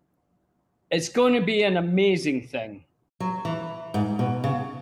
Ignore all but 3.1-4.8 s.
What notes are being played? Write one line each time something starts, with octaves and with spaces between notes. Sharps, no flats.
F#3
E3
G#2
B2
C#3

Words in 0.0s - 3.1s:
It's going to be an amazing thing.